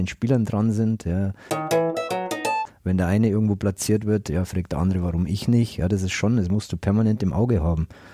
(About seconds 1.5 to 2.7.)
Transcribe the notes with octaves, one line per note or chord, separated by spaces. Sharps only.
D#3
E3
E5
F#3
D#4
A5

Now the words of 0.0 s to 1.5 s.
den Spielern dran sind, ja.